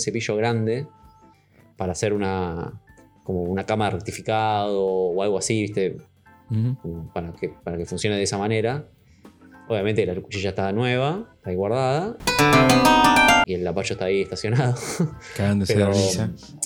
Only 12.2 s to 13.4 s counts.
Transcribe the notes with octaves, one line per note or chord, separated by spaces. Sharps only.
B4
D3
C3
B3
D#4
D4
G5
F5